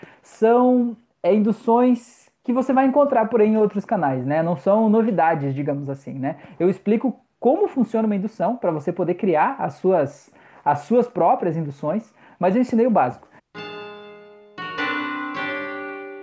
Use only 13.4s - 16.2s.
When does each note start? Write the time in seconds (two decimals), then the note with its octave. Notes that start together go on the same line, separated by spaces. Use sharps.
13.55 G#3 F5 A5
14.58 F#4 A#4
14.78 C4 D4 B4 F#5 A5 A#5
15.34 D4 G4 C#5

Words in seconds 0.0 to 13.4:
são é, induções que você vai encontrar por aí em outros canais, né? Não são novidades, digamos assim, né? Eu explico como funciona uma indução para você poder criar as suas, as suas próprias induções, mas eu ensinei o básico.